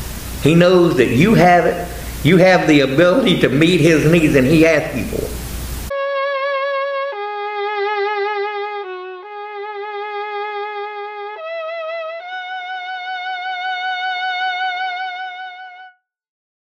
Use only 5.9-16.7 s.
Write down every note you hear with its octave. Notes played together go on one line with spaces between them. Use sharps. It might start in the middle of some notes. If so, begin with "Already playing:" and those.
Already playing: C#5
G#4
F#4
G#4
E5
F#5